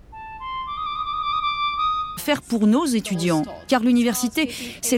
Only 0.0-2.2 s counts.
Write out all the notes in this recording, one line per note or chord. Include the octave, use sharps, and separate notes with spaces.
A5
C6
D6
D#6
D6
D#6
D6
D#6
D6
D#6
D6
D#6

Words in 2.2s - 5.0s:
faire pour nos étudiants, car l'université, c'est